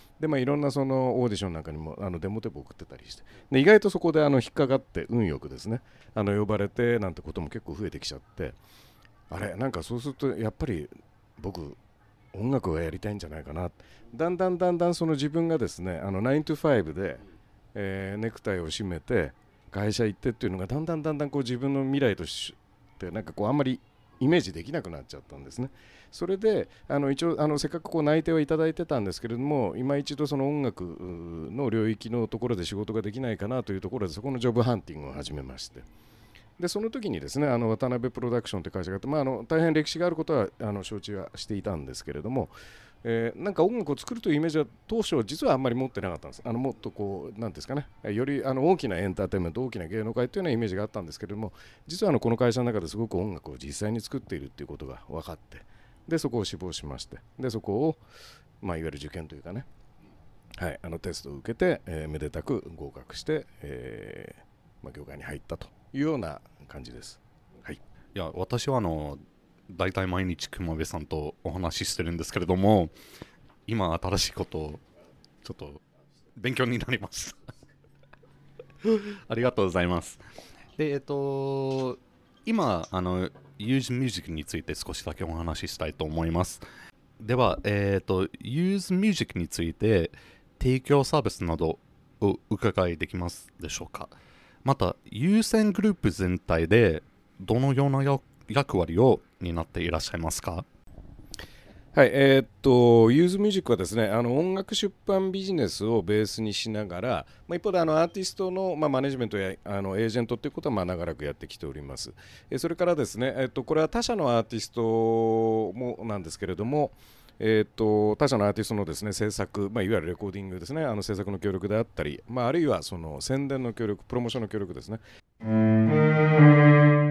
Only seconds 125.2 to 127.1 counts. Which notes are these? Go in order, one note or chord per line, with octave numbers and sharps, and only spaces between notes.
A2
D#3
D3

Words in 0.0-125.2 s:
で、まあ、いろんなそのオーディションなんかにもあのデモテープを送ってたりしてで意外とそこであの引っかかって運よくですねあの呼ばれてなんてことも結構増えてきちゃってあれなんかそうするとやっぱり僕音楽をやりたいんじゃないかな。だんだんだんだんその自分がですねあの9 to 5で、えー、ネクタイを締めて会社行ってっていうのがだんだんだんだんこう自分の未来としてなんかこうあんまりイメージできなくなっちゃったんですね。それであの一応あのせっかくこう内定はいただいてたんですけれども今一度その音楽の領域のところで仕事ができないかなというところでそこのジョブハンティングを始めましてでその時にですねあの渡辺プロダクションという会社があって、まあ、あの大変歴史があることはあの承知はしていたんですけれども、えー、なんか音楽を作るというイメージは当初実はあんまり持ってなかったんです。あのもっとこうなんですかねよりあの大きなエンターテインメント大きな芸能界というようなイメージがあったんですけれども実はあのこの会社の中ですごく音楽を実際に作っているということが分かってでそこを志望しましてでそこを、まあ、いわゆる受験というかねはい、あのテストを受けて、えー、めでたく合格して、えーまあ、業界に入ったと。いうような感じです。はい、いや私はあの大体毎日熊部さんとお話ししてるんですけれども今新しいことをちょっと勉強になります。ありがとうございます。でえっと 今あの Use Music について少しだけお話ししたいと思います。ではえっ、と Use Music について 提供サービスなどを伺いできますでしょうか。また USEN グループ全体で どのような役割を担っていらっしゃいますか？はい、えー、っと、 U's MUSIC はですね、あの音楽出版ビジネスをベースにしながら、まあ、一方であのアーティストの、まあ、マネジメントやあのエージェントということはまあ長らくやってきております。えそれからですね、えー、っと、これは他社のアーティストもなんですけれども、えーと、他社のアーティストのですね制作、まあ、いわゆるレコーディングですねあの制作の協力であったり、まあ、あるいはその宣伝の協力プロモーションの協力ですね、